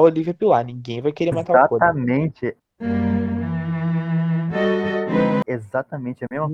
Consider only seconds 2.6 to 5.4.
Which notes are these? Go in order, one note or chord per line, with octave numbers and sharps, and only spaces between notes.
F#2 G3 A#3
E3
G3 F#4 A4 D#5
D3 F3 G#3 C4 D#4 B4